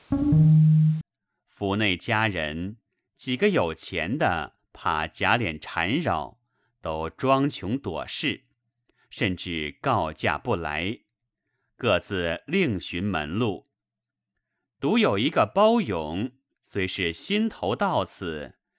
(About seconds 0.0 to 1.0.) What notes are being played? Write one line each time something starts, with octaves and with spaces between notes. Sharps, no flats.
C#4
D4
D#3